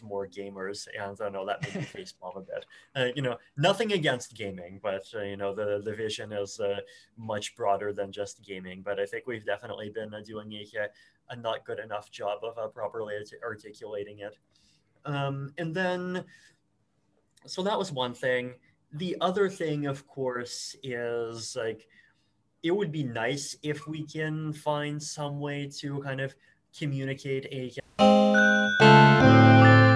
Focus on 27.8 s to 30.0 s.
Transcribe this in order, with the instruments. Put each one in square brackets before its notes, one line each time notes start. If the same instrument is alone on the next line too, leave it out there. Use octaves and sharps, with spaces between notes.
[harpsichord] G#3 C4
[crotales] F#6 G6
[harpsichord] C#2 [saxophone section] A3 F4 A4
[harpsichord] D2 [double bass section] A2 [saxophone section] C4
[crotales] D6 A6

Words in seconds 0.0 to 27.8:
more gamers, and I know that made me face palm a bit. Uh, you know, nothing against gaming, but uh, you know the the vision is uh, much broader than just gaming. But I think we've definitely been uh, doing a, a not good enough job of properly articulating it. Um, and then, so that was one thing the other thing, of course, is like it would be nice if we can find some way to kind of communicate a,